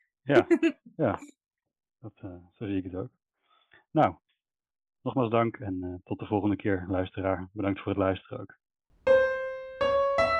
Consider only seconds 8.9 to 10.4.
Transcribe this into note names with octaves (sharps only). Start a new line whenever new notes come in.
C5
C#5
E5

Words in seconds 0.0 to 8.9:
Ja, ja. Dat, zo zie ik het ook. Nou, nogmaals dank en tot de volgende keer, luisteraar. Bedankt voor het luisteren ook.